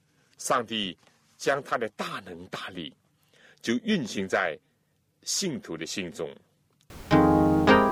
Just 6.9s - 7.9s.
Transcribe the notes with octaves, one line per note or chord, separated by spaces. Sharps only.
F2 D#3 G#3
G#3 C4 E4 G4 A#4 D#5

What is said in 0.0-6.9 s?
上帝将他的大能大力就运行在信徒的心中，